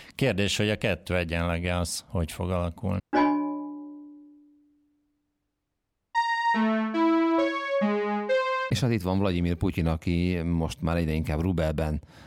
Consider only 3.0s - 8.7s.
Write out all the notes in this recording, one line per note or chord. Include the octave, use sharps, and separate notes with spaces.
D4 F#4 C#5 D#5 G#5 B5
A#5
A3
E4
C#5
G#3
C5